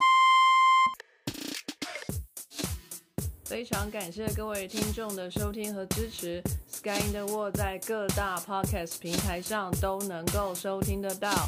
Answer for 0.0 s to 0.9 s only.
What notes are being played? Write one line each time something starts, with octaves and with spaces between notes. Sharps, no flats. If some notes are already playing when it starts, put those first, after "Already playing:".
C6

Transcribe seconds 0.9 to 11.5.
非常感谢各位听众的收听和支持。Sky in the World 在各大 Podcast 平台上都能够收听得到